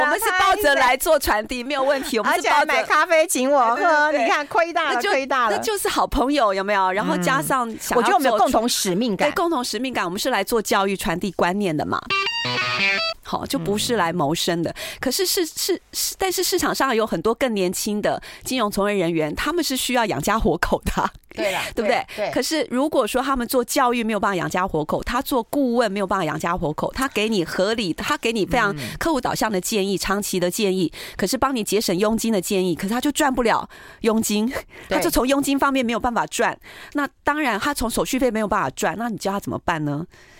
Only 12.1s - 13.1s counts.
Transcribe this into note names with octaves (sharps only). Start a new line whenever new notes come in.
G4
A#5
B2 B4
F#4 D#5
G3
E5